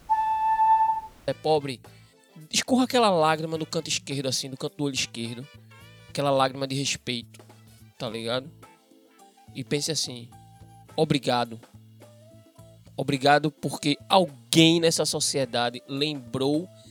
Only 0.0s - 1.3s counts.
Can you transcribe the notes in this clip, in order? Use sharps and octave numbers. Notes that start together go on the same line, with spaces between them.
A5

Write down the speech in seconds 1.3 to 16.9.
é pobre, escorra aquela lágrima no canto esquerdo, assim, no canto do olho esquerdo, aquela lágrima de respeito, tá ligado? E pense assim: obrigado. Obrigado porque alguém nessa sociedade lembrou